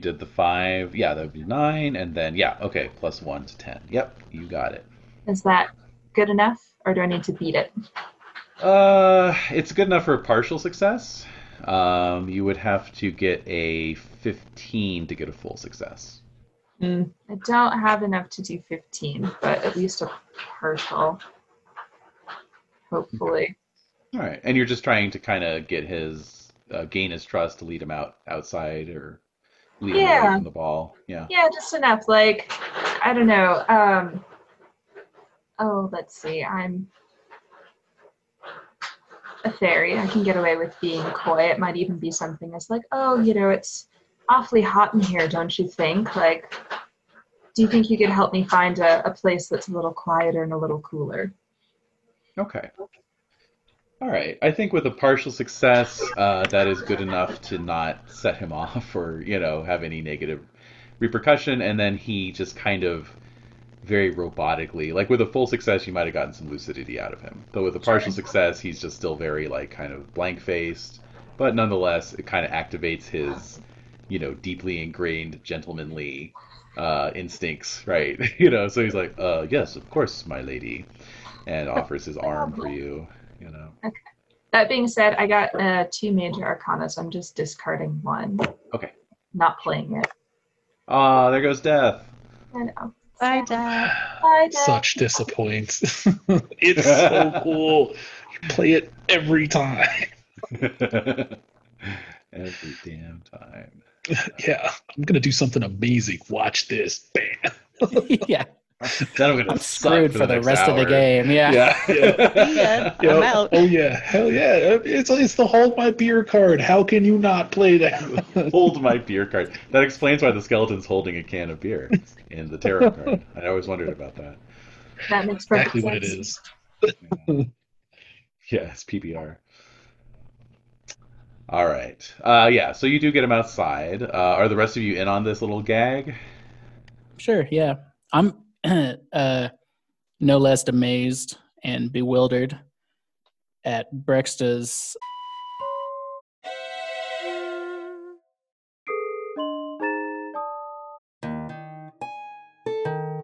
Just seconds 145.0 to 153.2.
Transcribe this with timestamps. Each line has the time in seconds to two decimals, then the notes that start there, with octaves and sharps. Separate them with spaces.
145.01 B5
145.60 C#5 C6
146.43 C5 E5 F#5
147.20 F4
148.87 G#4 A4 B4 D#6 C7 D7
149.36 D4 D#5 C6 F#7
149.80 D#4 G#4 C5 A#5 A6 E7
150.34 D5 A5 D#6
151.23 D#2
151.49 D#3
152.01 G#5
152.66 A4
152.85 D#3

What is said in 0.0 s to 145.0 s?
did the 5, yeah, that would be 9 and then yeah, okay, plus 1 to 10. Yep, you got it. Is that good enough or do I need to beat it? Uh, it's good enough for a partial success. Um, you would have to get a 15 to get a full success. I don't have enough to do 15, but at least a partial. Hopefully. All right, and you're just trying to kind of get his uh, gain his trust to lead him out outside or lead him away Yeah. from the ball. Yeah. Yeah, just enough. Like, I don't know. Um, oh, let's see. I'm a fairy. I can get away with being coy. It might even be something as like, oh, you know, it's awfully hot in here, don't you think? Like, do you think you could help me find a, a place that's a little quieter and a little cooler? Okay. All right. I think with a partial success, uh, that is good enough to not set him off or, you know, have any negative repercussion. And then he just kind of very robotically, like with a full success, you might have gotten some lucidity out of him. But with a partial success, he's just still very, like, kind of blank faced. But nonetheless, it kind of activates his, you know, deeply ingrained gentlemanly uh, instincts, right? you know, so he's like, uh, yes, of course, my lady, and offers his arm for you, you know. That being said, I got uh, two major arcana, so I'm just discarding one. Okay. Not playing it. Ah, there goes death. I know. Bye, Dad. Bye, Dad. Such disappoint. it's so cool. You play it every time. Every damn time. Yeah, I'm gonna do something amazing. Watch this. Bam. yeah, Then I'm gonna I'm screwed for the next rest of the game. Yeah. Yeah. Yeah, Yeah. I'm out. Oh yeah, hell yeah! It's it's the hold my beer card. How can you not play that? Hold my beer card. That explains why the skeleton's holding a can of beer in the tarot card. I always wondered about that. That makes perfect exactly what it sense. Yeah, it's PBR. All right. Uh, yeah, so you do get him outside. Uh, are the rest of you in on this little gag? Sure, yeah. I'm uh, no less amazed and bewildered at Breksta's